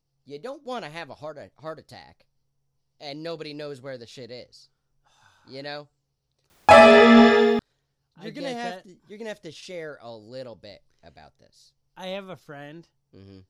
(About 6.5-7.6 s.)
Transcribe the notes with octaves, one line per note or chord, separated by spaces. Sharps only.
A#3 G#4 D5 E5 G#5 A6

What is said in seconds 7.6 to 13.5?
You're gonna have that. to you're gonna have to share a little bit about this. I have a friend Mm-hmm.